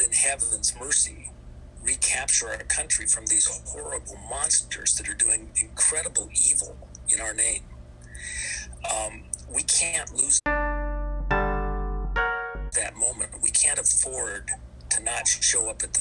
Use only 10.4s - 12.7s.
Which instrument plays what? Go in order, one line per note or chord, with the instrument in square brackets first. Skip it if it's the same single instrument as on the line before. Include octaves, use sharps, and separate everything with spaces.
[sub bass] F#1 [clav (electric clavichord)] D4
[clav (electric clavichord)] D3 G3 A5
A#4 C#5 F#5
[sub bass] G1